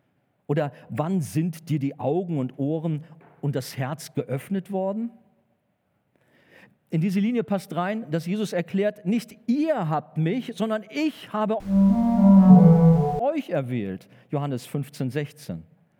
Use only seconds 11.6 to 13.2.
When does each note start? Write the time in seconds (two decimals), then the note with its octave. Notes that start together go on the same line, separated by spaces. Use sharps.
11.62 G3
11.89 A#3
12.17 G3
12.37 F#3
12.49 D3
12.55 E3
12.73 E3
12.93 D3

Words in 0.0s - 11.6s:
Oder wann sind dir die Augen und Ohren und das Herz geöffnet worden? In diese Linie passt rein, dass Jesus erklärt, nicht ihr habt mich, sondern ich habe